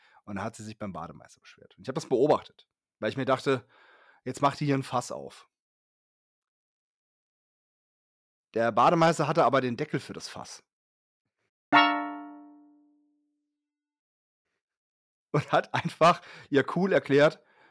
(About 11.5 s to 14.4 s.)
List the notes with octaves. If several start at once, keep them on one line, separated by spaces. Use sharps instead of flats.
D4 F5 A5 A#5 C#6 E6